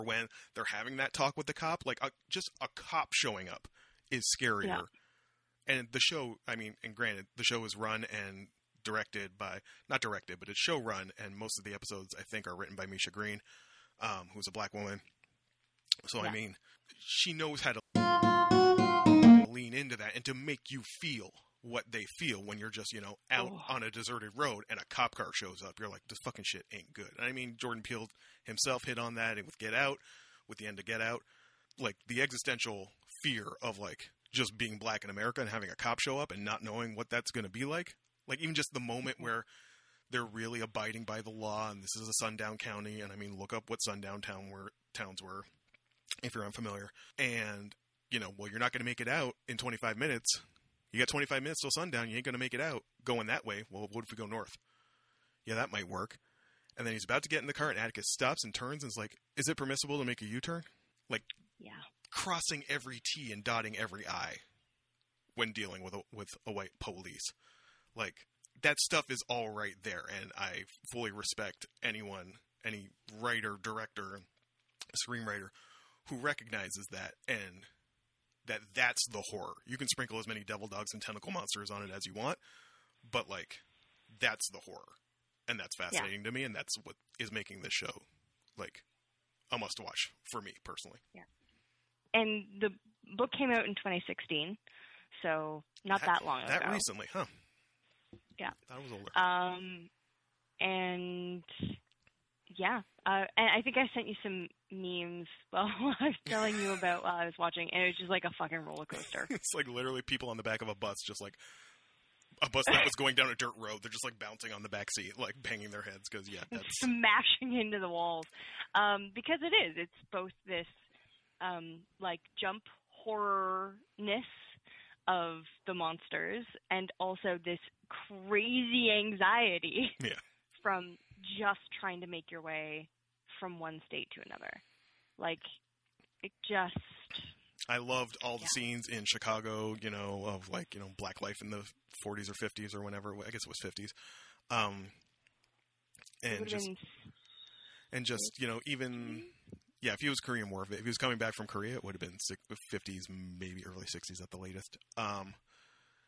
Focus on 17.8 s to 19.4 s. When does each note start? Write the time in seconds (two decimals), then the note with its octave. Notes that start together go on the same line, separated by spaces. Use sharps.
17.95 F4
18.23 F4
18.51 F#4
18.78 F4
19.06 D#4
19.23 A#3